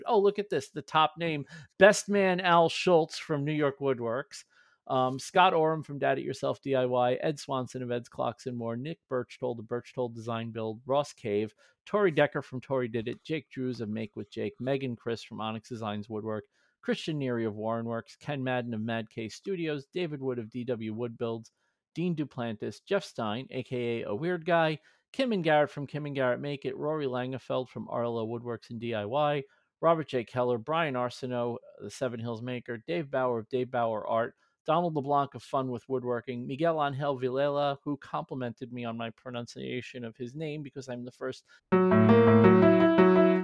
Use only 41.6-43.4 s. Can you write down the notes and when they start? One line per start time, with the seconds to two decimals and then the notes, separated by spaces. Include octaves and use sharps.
41.72 F#3
41.91 A2
42.09 A#3
42.27 A2
42.44 F#3
42.62 E4
42.80 E4
42.98 F#3
43.16 E4